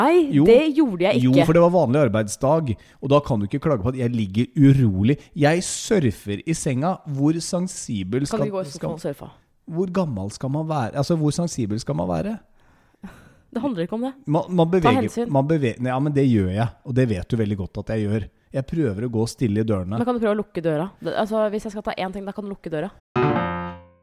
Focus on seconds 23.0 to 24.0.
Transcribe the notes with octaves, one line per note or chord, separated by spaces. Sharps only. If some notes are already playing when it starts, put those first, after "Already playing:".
B2
D3
A#2
F2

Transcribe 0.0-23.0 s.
Nei, Jo. det gjorde jeg ikke. Jo, for det var vanlig arbeidsdag, og da kan du ikke klage på at jeg ligger urolig. Jeg surfer i senga. Hvor sensibel Kan skal, du ikke gå i sofaen og surfe? Hvor gammel skal man være? Altså, hvor sensibel skal man være? Det handler ikke om det. Man, man beveger, hensyn. man beveger Ja, men det gjør jeg, og det vet du veldig godt at jeg gjør. Jeg prøver å gå stille i dørene. Men kan du prøve å lukke døra? Altså, hvis jeg skal ta én ting, da kan du lukke døra.